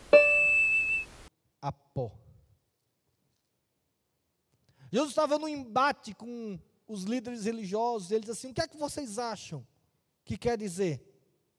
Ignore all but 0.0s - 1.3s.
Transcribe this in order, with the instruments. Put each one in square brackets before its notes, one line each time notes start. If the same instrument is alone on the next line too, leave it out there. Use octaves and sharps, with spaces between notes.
[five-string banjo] D5 [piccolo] E7